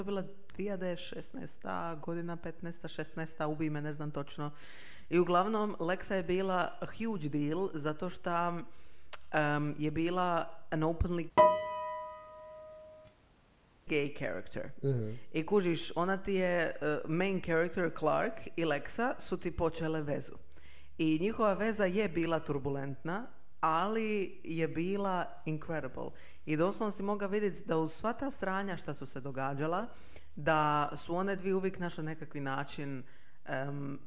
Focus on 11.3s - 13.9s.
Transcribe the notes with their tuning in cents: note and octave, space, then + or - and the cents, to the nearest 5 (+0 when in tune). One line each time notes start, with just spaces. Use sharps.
D#5 +0 B5 +0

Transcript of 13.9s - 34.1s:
gay character. I kužiš, ona ti je uh, main character Clark i Lexa su ti počele vezu. I njihova veza je bila turbulentna, ali je bila incredible. I doslovno si mogao vidjeti da uz sva ta sranja šta su se događala, da su one dvije uvijek našle nekakvi način em,